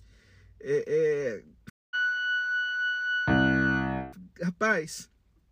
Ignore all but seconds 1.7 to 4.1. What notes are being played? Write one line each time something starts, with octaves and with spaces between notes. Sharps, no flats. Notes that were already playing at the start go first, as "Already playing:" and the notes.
F#6
C2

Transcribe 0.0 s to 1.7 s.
É,